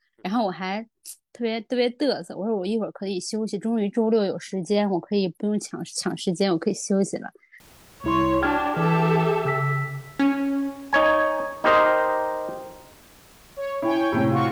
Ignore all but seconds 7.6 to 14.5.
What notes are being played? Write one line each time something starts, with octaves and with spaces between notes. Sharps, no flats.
C2 E4 C#5 C6
D4 F#4 G5 F6 G#6
E3 G4 A4 E5
C#3 E6 B6
C#4
D#4 C#5 G#5
D#4 G4 A#4 C5 D#5
C#5
E4 C#5 G5 G#5
A2 C3
F4 F#4 C#6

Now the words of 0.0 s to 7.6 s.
然后我还特别特别嘚瑟，我说我一会儿可以休息，终于周六有时间，我可以不用抢抢时间，我可以休息了。